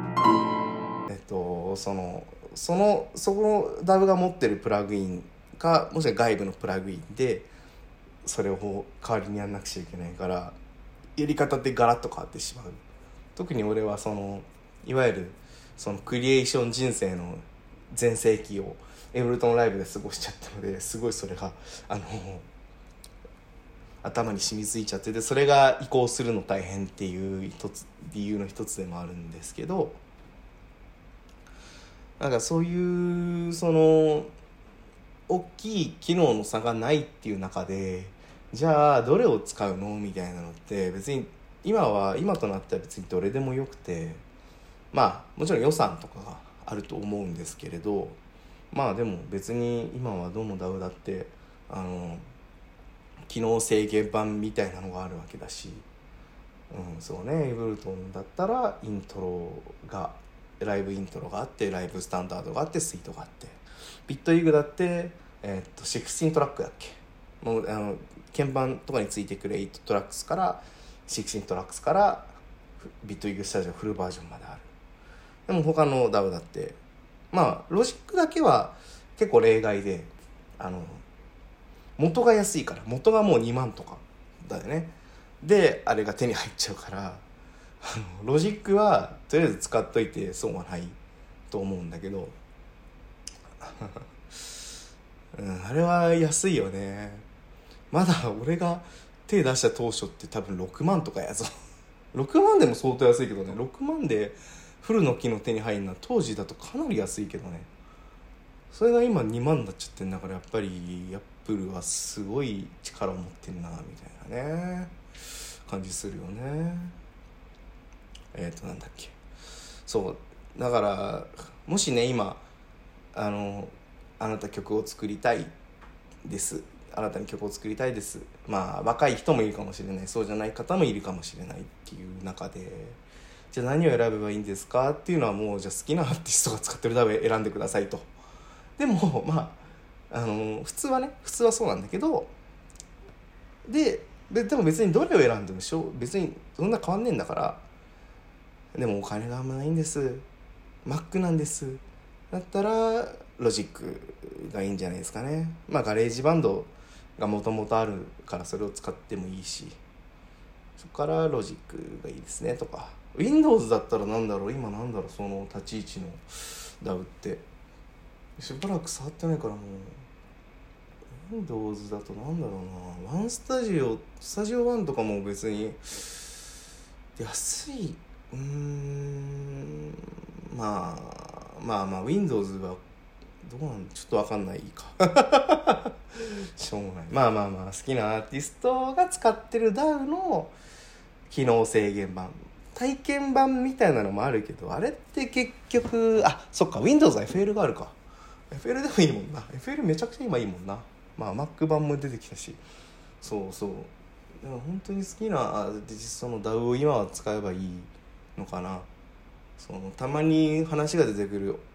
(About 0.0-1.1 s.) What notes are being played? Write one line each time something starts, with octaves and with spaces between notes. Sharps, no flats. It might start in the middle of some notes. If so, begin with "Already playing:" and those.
Already playing: B1 F3
C6
A2 B5